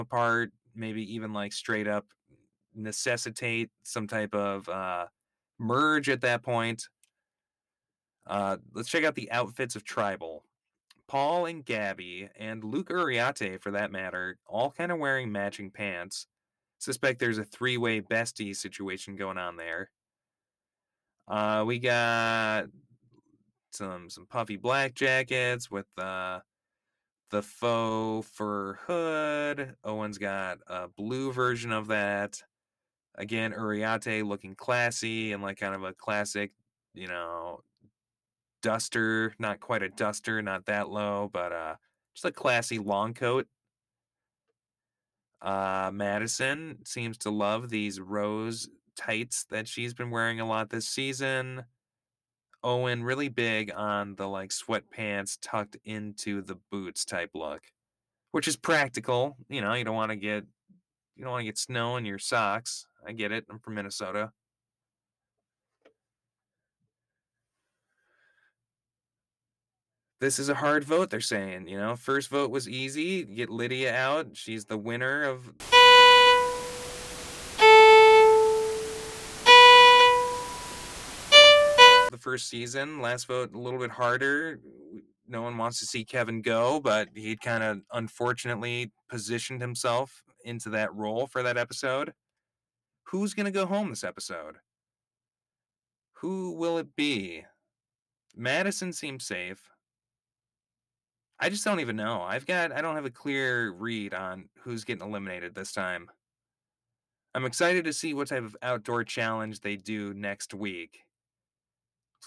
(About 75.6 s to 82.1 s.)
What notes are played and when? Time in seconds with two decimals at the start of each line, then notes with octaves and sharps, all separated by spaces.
75.72 B4
77.59 A4
79.46 B4
81.32 D5
81.78 B4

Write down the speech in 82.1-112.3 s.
the first season. Last vote, a little bit harder. No one wants to see Kevin go, but he'd kind of unfortunately positioned himself into that role for that episode. Who's going to go home this episode? Who will it be? Madison seems safe. I just don't even know. I've got I don't have a clear read on who's getting eliminated this time. I'm excited to see what type of outdoor challenge they do next week. Looks